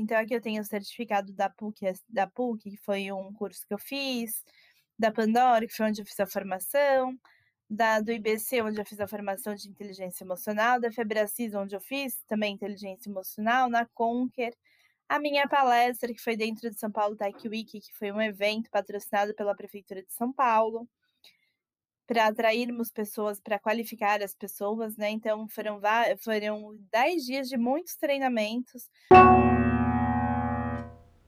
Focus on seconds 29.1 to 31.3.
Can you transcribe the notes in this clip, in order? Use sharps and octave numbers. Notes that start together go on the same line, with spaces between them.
E2 A#2 F#4 E7